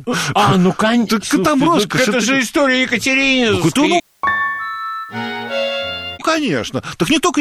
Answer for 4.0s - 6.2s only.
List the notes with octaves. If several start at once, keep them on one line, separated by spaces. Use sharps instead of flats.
C#6 A6
E6
A#2 G#4 A#4 F#5
C#5 E5 F5
F2